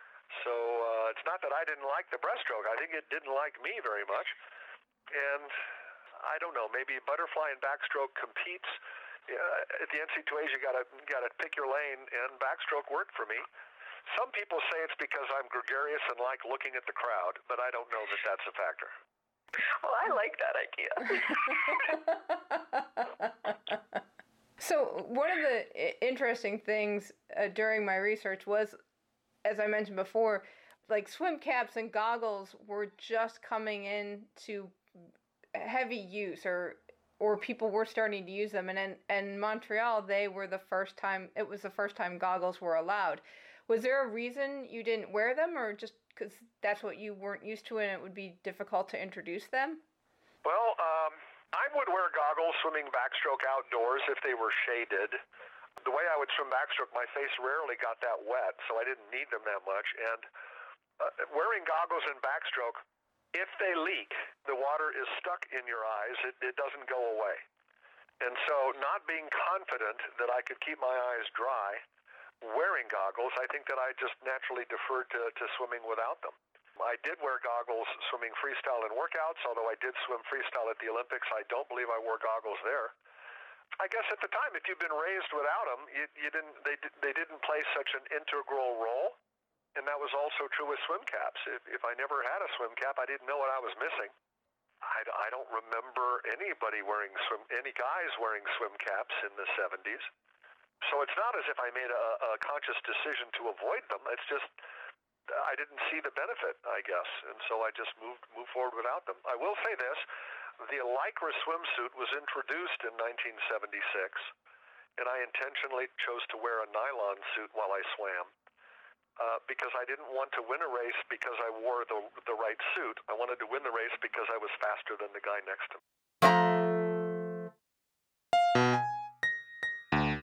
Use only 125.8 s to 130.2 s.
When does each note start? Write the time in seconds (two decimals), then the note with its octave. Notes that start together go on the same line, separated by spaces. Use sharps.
126.22 F3 A3 D5 A#5
128.33 F5
128.55 B2
128.73 G#5
129.23 A#6
129.63 A#6
129.92 D2